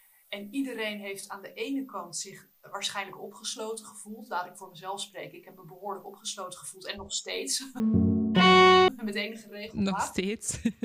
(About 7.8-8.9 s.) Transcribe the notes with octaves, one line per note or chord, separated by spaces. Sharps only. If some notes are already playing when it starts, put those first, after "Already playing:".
Already playing: A3
F#2
F#3 F#4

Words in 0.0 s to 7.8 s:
En iedereen heeft aan de ene kant zich waarschijnlijk opgesloten gevoeld. Laat ik voor mezelf spreken. Ik heb me behoorlijk opgesloten gevoeld en nog steeds,